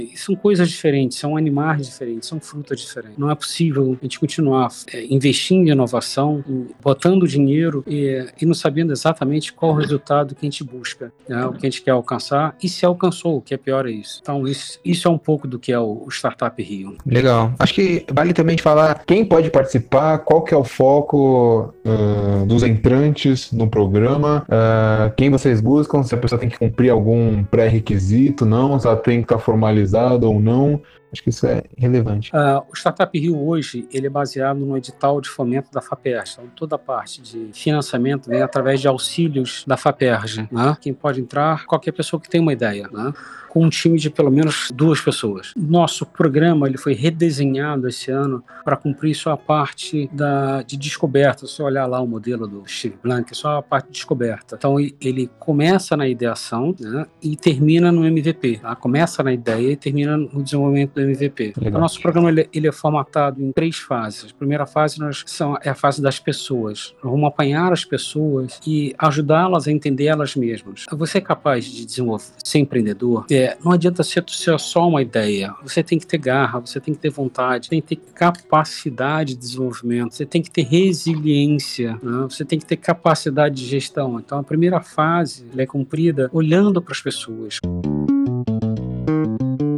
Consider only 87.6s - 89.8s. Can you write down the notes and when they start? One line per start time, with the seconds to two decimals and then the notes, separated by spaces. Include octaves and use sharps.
87.63 F2
87.84 D2
88.08 C#4
88.26 B2
88.47 A2
88.62 A2
88.77 B1
89.07 D#3
89.24 A2
89.40 C3
89.60 D3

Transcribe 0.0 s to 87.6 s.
E são coisas diferentes, são animais diferentes, são frutas diferentes. Não é possível a gente continuar é, investindo em inovação, botando dinheiro e, e não sabendo exatamente qual o resultado que a gente busca, né, o que a gente quer alcançar e se alcançou, o que é pior é isso. Então isso, isso é um pouco do que é o, o Startup Rio. Legal. Acho que vale também falar quem pode participar, qual que é o foco uh, dos entrantes no programa, uh, quem vocês buscam, se a pessoa tem que cumprir algum pré-requisito, não, se ela tem que estar formalizada ou não. Acho que isso é relevante. Uh, o Startup Rio hoje ele é baseado no edital de fomento da FAPERJ. Então, toda a parte de financiamento vem através de auxílios da FAPERJ. Né? Quem pode entrar, qualquer pessoa que tenha uma ideia. Né? com um time de pelo menos duas pessoas. Nosso programa ele foi redesenhado esse ano para cumprir só a parte da, de descoberta. Você olhar lá o modelo do Steve Blank, só a parte de descoberta. Então ele começa na ideação né, e termina no MVP. Tá? Começa na ideia e termina no desenvolvimento do MVP. O nosso programa ele, ele, é formatado em três fases. A primeira fase nós, são, é a fase das pessoas. Nós vamos apanhar as pessoas e ajudá-las a entender elas mesmas. Você é capaz de desenvolver, ser empreendedor? É, é, não adianta ser, ser só uma ideia. Você tem que ter garra, você tem que ter vontade, tem que ter capacidade de desenvolvimento, você tem que ter resiliência, né? você tem que ter capacidade de gestão. Então, a primeira fase é cumprida olhando para as pessoas.